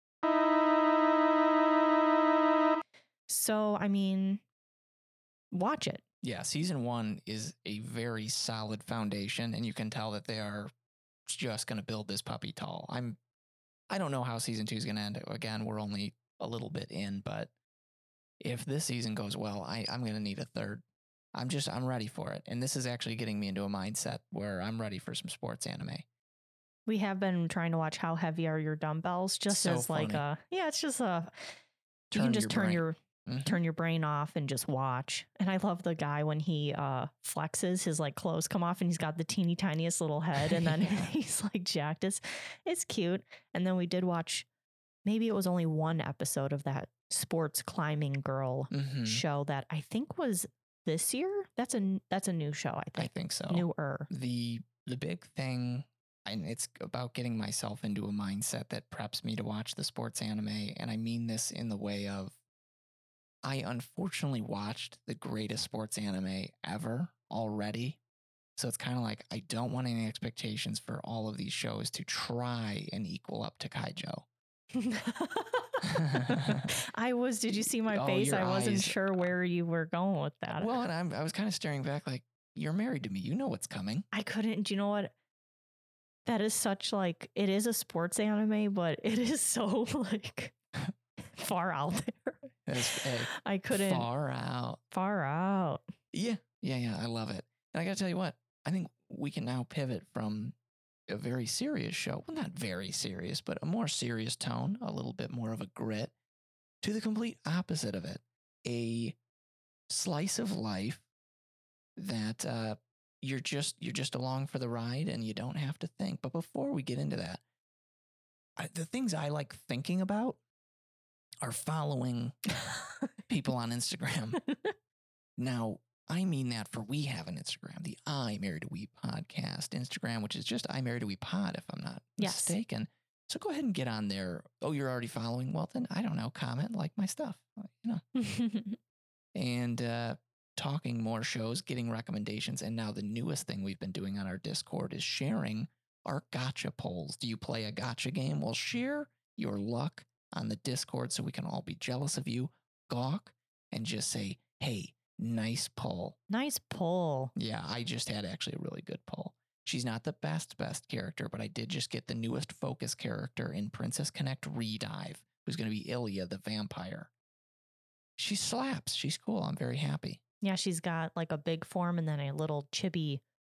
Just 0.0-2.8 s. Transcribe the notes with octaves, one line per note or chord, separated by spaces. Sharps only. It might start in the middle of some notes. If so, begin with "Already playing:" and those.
D#4 E4